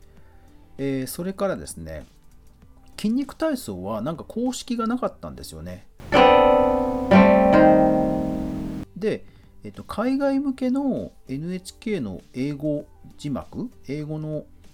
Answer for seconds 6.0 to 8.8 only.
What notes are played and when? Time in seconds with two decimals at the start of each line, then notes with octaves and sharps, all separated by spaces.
6.12 B3 C4 D4 A4
7.11 G3 A3 C4
7.53 D#3 C5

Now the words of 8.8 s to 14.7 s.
で、えっと、海外向けの NHK の英語字幕、英語の